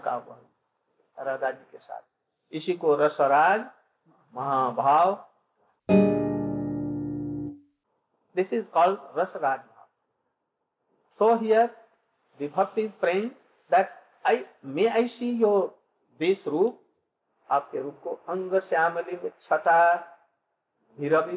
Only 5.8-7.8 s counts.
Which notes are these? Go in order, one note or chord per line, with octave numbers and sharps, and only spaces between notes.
D2 A#2 G3 D4 G#4 D#5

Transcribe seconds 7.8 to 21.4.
दिस इज़ कॉल्ड रसराज भाव so here vibhakti prem that I may I see your this roop? आपके रूप को अंग श्यामली धीरवी